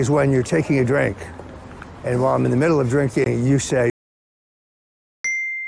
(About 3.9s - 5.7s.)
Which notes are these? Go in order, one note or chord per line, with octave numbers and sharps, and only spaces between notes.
C7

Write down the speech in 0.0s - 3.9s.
is when you're taking a drink, and while I'm in the middle of drinking, you say